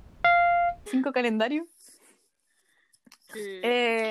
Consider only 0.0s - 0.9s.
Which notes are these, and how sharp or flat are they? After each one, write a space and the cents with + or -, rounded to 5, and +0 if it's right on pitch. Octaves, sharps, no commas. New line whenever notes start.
F5 -5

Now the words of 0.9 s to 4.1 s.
cinco calendarios? Eh, Eh,